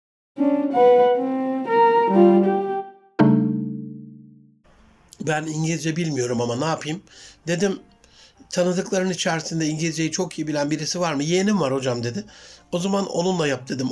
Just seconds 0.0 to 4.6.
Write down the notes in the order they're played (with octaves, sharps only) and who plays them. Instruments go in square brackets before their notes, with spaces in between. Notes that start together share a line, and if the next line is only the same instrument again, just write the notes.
[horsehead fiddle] C#4 D4
B4 F#5
C4
A#4
G3 F4
G4
[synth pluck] C#3 G3 A3 D4 D#4 A4